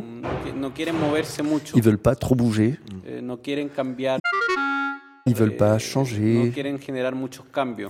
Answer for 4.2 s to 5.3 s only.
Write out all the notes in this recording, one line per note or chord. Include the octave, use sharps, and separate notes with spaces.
F5
G4
A#4
F#4
C#4